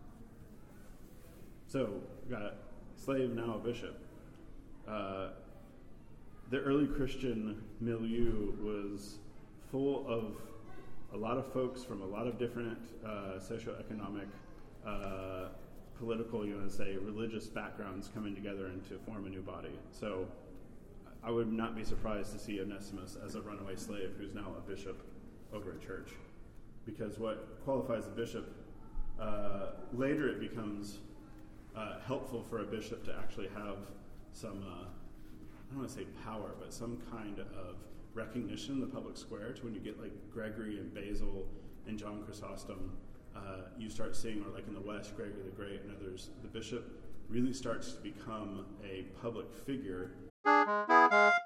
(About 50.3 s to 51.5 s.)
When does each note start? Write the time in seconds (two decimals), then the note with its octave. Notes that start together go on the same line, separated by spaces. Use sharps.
50.45 D4 G#4
50.66 G#3
50.89 B3 E4 G#4
51.11 G#3 F5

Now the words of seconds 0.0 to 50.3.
So, got slave, now a bishop. Uh, the early Christian milieu was full of a lot of folks from a lot of different uh, socioeconomic, uh, political, you want to say, religious backgrounds coming together and to form a new body. So I would not be surprised to see Onesimus as a runaway slave who's now a bishop over a church. Because what qualifies a bishop, uh, later it becomes uh, helpful for a bishop to actually have some, uh, I don't want to say power, but some kind of recognition in the public square to when you get like Gregory and Basil and John Chrysostom, uh, you start seeing, or like in the West, Gregory the Great and others, the bishop really starts to become a public figure